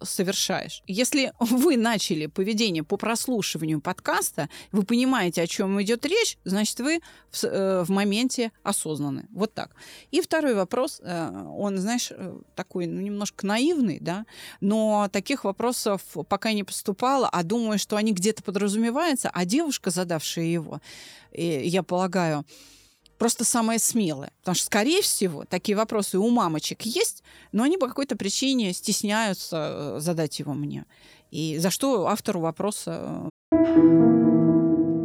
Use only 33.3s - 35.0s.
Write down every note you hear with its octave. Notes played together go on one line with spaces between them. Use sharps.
E4
E3
A#3
E3
E4
E3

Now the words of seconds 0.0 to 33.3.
совершаешь. Если вы начали поведение по прослушиванию подкаста, вы понимаете, о чем идет речь, значит, вы в, э, в моменте осознаны. Вот так. И второй вопрос, э, он, знаешь, э, такой ну, немножко наивный, да, но таких вопросов пока не поступало, а думаю, что они где-то подразумеваются, а девушка, задавшая его, э, я полагаю, просто самое смелое. Потому что, скорее всего, такие вопросы у мамочек есть, но они по какой-то причине стесняются э, задать его мне. И за что автору вопроса э,